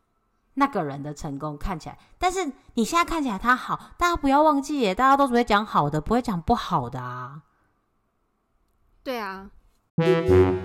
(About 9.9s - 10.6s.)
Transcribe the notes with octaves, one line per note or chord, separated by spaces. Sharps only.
E3
F#4
F#2 F#4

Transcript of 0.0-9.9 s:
那个人的成功看起来。但是你现在看起来他好，大家不要忘记耶，大家都只会讲好的，不会讲不好的啊。对啊，